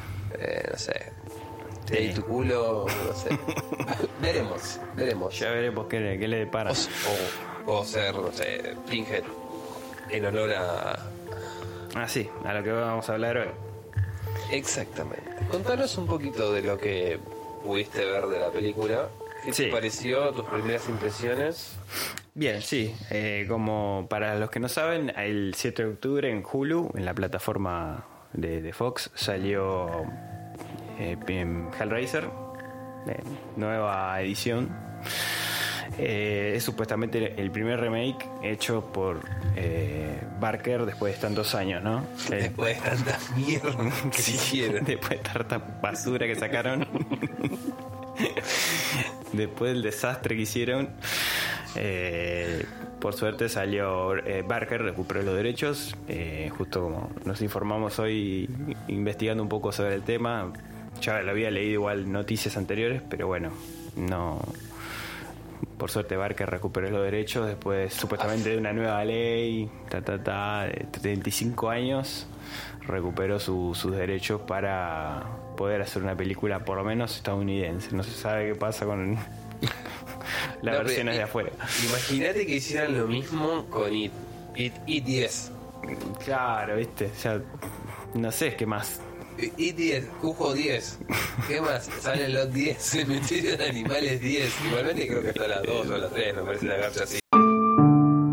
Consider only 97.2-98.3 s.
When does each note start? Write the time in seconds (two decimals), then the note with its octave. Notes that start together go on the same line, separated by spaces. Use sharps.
97.33 A3 D6
97.78 D3